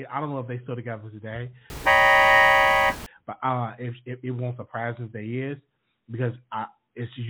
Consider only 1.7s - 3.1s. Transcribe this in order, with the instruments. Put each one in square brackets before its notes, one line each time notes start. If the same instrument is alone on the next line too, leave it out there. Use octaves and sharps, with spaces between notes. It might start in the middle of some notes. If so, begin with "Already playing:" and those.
[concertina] C#5 D#5 G5 A#5 B5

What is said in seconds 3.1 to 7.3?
but uh, if, if it won't surprise me if they is because I, it's